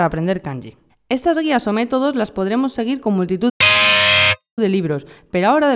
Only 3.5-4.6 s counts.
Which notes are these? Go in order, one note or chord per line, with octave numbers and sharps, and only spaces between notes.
C5 D#5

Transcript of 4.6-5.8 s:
de libros, pero ahora de